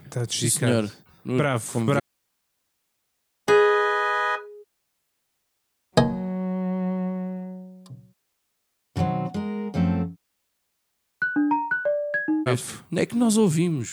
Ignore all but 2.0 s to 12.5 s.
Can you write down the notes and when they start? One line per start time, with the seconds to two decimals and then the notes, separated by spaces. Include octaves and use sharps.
3.48 G#4 B4 D#5 G#5
5.98 D#2 F#3 D#5 G#5
8.96 B2 D3 D#3 F#3 C4
9.34 G#3 A#4
9.74 F#2 F3 A3 C4 A4
11.22 F#6
11.36 D4
11.51 A#5
11.71 F#6
11.85 D5
12.14 G#6
12.28 D#4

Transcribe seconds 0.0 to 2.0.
Está Sim, adjudicado. senhor. Nuro, Bravo, bravo.